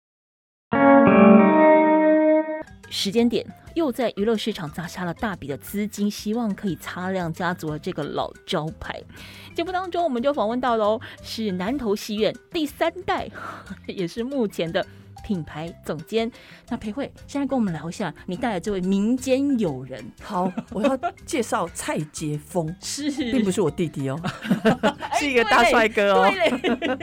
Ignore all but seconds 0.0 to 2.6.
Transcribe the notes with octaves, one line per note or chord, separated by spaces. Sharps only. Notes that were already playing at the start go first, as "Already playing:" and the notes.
A#3 C#4
G3 A3
D#4